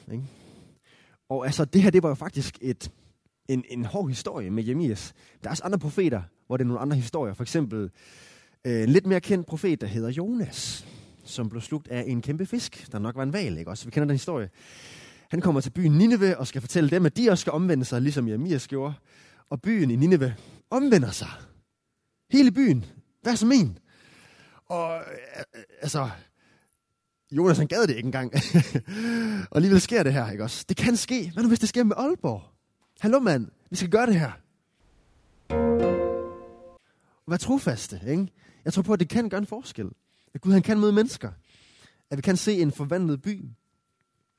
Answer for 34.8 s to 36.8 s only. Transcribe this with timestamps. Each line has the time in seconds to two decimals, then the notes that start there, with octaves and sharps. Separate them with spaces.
35.50 D#2
35.79 F4 C5